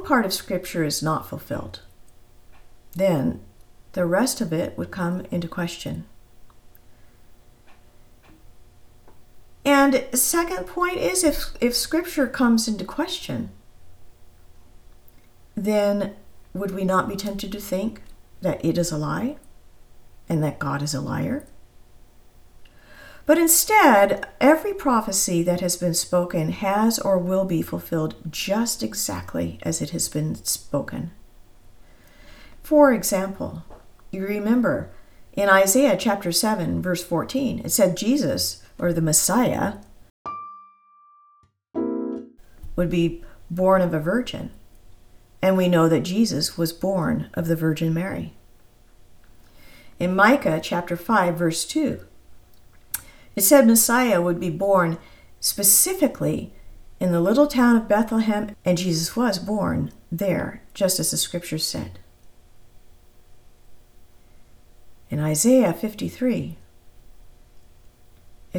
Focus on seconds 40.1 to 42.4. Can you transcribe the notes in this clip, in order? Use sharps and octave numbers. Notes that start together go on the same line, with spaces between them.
D6
A#3 C4 E4 G4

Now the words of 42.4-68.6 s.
would be born of a virgin. And we know that Jesus was born of the Virgin Mary. In Micah chapter 5, verse 2, it said Messiah would be born specifically in the little town of Bethlehem, and Jesus was born there, just as the scriptures said. In Isaiah 53, it